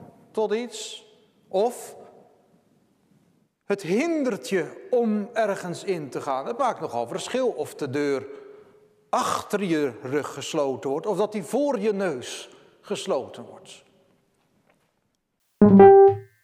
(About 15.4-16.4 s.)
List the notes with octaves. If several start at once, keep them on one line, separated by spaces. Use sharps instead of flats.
G#3
G3
G4